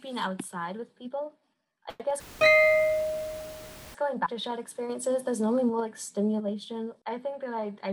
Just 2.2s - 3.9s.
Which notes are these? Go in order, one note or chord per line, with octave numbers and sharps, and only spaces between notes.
D#5 B6 C7